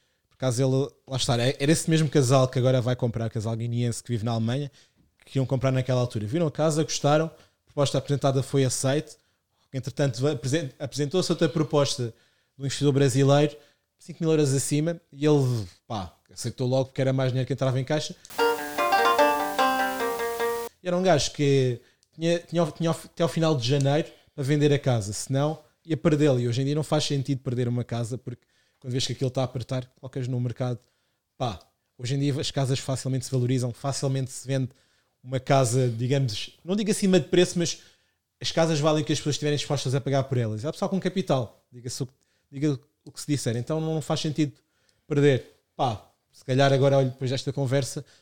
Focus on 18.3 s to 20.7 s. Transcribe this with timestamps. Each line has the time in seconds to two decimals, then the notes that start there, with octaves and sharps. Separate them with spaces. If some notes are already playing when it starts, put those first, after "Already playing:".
18.38 D3 A#4
18.58 D3
18.78 G3 F4
18.92 G4
18.98 A#3
19.05 F4
19.18 D3 D4
19.39 G3
19.59 G3 C4
19.79 G3
20.00 A#3
20.19 A#3
20.40 A#3